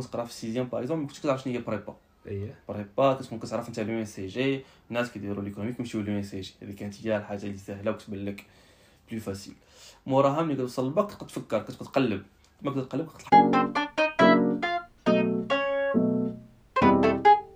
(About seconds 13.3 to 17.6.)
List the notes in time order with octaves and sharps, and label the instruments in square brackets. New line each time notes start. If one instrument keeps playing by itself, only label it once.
[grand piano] C#3 F#3 A#3 D4 [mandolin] G#4
[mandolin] C4 C5
D4 D5
D#4 D#5
[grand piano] C#3 F#3 A#3 D4 [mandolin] E4 E5
[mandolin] F4 F5
[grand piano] B2 F#3 A3 [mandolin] D#4 D#5
[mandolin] C#4 C#5
[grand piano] B2 F#3 A3
[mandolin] C5
[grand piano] E2 B2 G3 C4 E4 [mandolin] B3 B4
[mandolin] A3 A4
G#4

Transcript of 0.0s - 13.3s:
تقرا في ال sixième par exemple ما كنتش كتعرف شنو هي prépa إيه. prépa كتكون كتعرف أنت l'ENCG الناس كيديروا l'économie كيمشيو l'ENCG هذيك كانت هي الحاجة اللي سهلة وكتبان لك. Plus facile موراها ملي كتوصل للباك كتبقى تفكر كتبقى تقلب ما كتبقى تقلب كتلقى